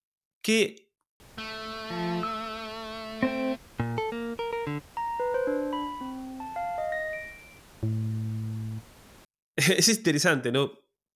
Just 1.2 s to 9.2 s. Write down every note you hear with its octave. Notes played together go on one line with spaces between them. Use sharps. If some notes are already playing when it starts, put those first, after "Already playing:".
A3
F3
E6
C4 C5 G5
A#2
A4
A#3
A#4
A#4
D3
A#5
B4
C5
D4
B5
C4
A5
F5
D#5
A#6
D7
A2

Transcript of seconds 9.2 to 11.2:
es interesante, ¿no?